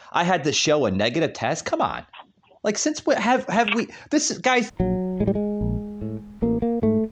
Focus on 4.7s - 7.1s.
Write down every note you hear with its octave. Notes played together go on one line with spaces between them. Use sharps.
A#1 F#3
A2 G#3
G3
G#3
A#1
A2
A1 A#3
A#3
G#2 A3